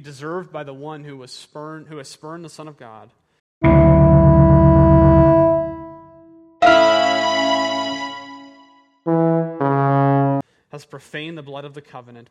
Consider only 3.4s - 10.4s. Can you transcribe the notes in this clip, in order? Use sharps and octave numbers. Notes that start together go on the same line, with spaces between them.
F#1 D2 C3 E4
A2 A3 C#4 E4 E5 F5 B5 F6
E3
C#3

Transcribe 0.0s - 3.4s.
deserved by the one who, was spurned, who has spurned the Son of God,